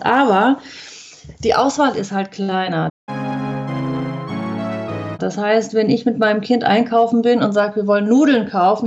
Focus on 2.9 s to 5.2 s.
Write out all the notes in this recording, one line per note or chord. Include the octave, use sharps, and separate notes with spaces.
C#3 G#3 C4 G#5
C#3 E3 C4 C6
A2 F#3 A3 C#4 C#6
E5
G#2 E3 D#5